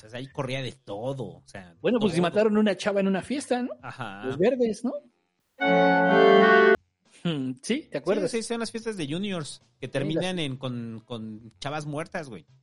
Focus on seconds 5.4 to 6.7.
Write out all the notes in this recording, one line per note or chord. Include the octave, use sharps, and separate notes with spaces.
F3 A3 C#4 F#5
G3 A3 F5 G6
F#4 G4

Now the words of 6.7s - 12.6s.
Hmm, Sí, ¿te acuerdas? Sí, sí, son las fiestas de juniors que terminan en, con, con chavas muertas, güey.